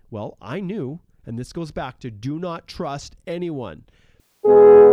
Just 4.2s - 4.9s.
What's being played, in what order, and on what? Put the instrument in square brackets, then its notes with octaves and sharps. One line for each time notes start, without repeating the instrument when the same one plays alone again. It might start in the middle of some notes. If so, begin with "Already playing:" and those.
[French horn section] B2 G#3 B3 G#4